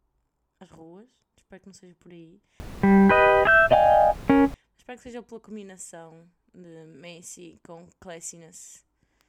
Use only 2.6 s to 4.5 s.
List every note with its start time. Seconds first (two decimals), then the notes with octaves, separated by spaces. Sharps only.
2.83 G3
3.09 G4 B4 D#5
3.45 G#4 E5 G6
3.71 D5 D#5 F5 G5 G#5
4.30 C#4 A#4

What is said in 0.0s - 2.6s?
as ruas. Espero que não seja por aí.